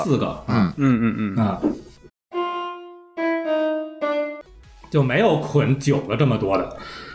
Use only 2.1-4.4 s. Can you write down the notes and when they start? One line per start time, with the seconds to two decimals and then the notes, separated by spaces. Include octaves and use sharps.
2.33 F4
3.18 E4
3.45 D#4
4.02 D4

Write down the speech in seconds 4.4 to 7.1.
就没有捆九个这么多的。